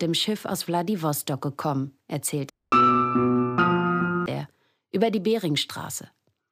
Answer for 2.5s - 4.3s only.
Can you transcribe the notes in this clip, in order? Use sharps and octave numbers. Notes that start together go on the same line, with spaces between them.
B2 D6 E6
B2
F3 D#6 F6
F3